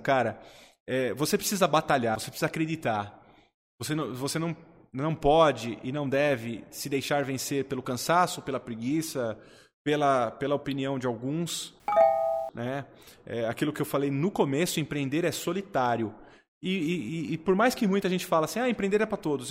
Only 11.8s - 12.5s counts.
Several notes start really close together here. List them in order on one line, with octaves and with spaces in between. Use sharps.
G#5 D#6 E5 G5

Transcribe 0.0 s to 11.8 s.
Cara, é, você precisa batalhar, você precisa acreditar. Você não, você não não pode e não deve se deixar vencer pelo cansaço, pela preguiça, pela, pela opinião de alguns.